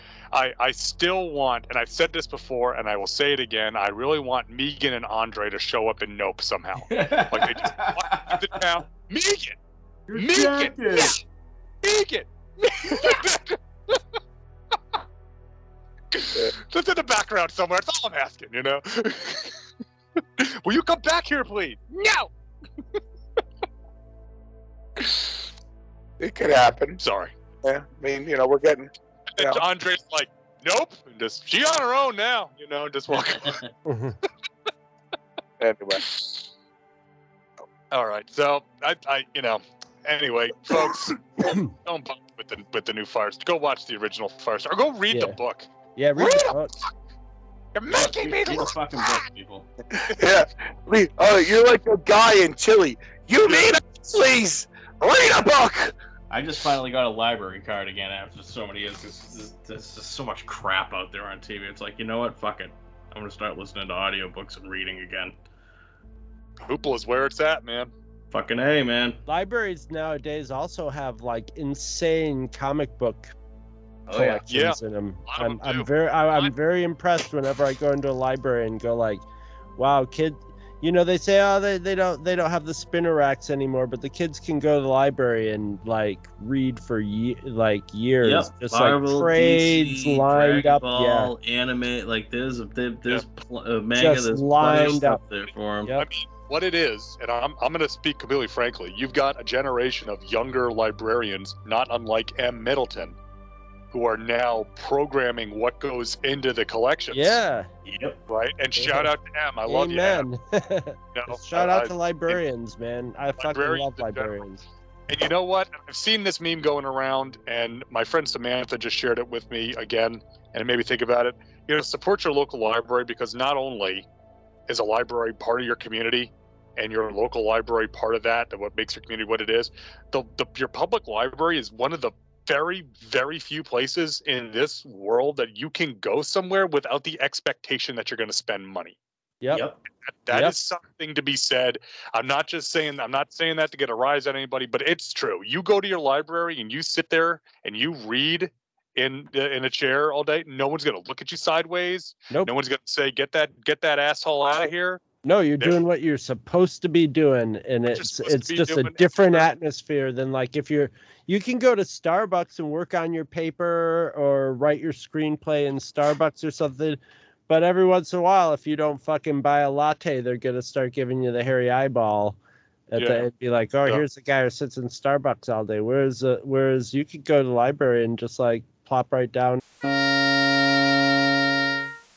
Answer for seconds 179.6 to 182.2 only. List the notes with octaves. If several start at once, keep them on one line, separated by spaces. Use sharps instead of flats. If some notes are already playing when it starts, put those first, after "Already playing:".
C#3 A#4